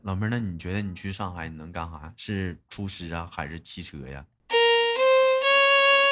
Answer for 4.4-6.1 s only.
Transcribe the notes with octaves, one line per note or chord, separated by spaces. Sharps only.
A#4
C5
C#5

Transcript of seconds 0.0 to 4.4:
老妹儿，那你觉得你去上海你能干啥？是厨师啊，还是汽车呀、